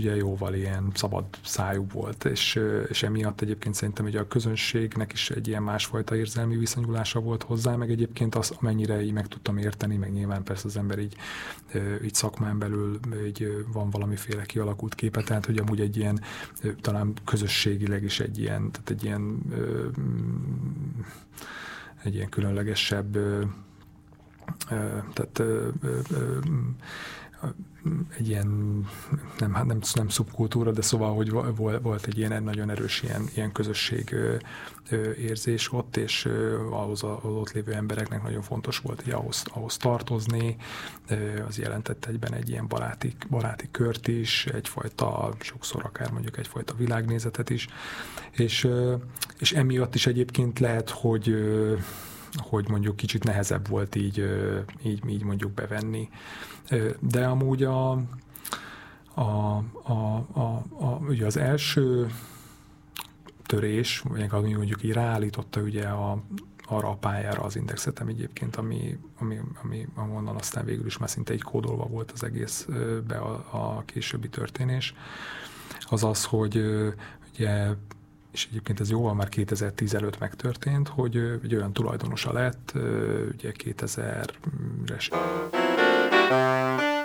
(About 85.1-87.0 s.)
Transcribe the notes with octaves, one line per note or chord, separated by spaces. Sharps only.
E2 D#3 F3
F3 F#3 B3 C4 E4
F3 A3 A#3 C4 D4 F#4
G3 A#3 D4 E4 F#4
C3
D4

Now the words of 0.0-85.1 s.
ugye jóval ilyen szabad szájú volt, és, és emiatt egyébként szerintem ugye a közönségnek is egy ilyen másfajta érzelmi viszonyulása volt hozzá, meg egyébként az, amennyire így meg tudtam érteni, meg nyilván persze az ember így, így szakmán belül így van valamiféle kialakult képe, tehát hogy amúgy egy ilyen talán közösségileg is egy ilyen, tehát egy ilyen egy ilyen különlegesebb tehát egy ilyen, nem, hát nem, nem szubkultúra, de szóval, hogy volt egy ilyen nagyon erős ilyen, ilyen közösség érzés ott, és ahhoz az ott lévő embereknek nagyon fontos volt, hogy ahhoz, ahhoz tartozni, az jelentett egyben egy ilyen baráti, baráti kört is, egyfajta, sokszor akár mondjuk egyfajta világnézetet is, és, és emiatt is egyébként lehet, hogy hogy mondjuk kicsit nehezebb volt így, így, így mondjuk bevenni. De amúgy a, a, a, a, a, ugye az első törés, ami mondjuk így ráállította ugye a, arra a pályára az indexetem egyébként, ami, ami, ami amonnan aztán végül is már szinte egy kódolva volt az egész be a, a későbbi történés, az az, hogy ugye és egyébként ez jóval már 2010 előtt megtörtént, hogy egy olyan tulajdonosa lett, ugye 2000-es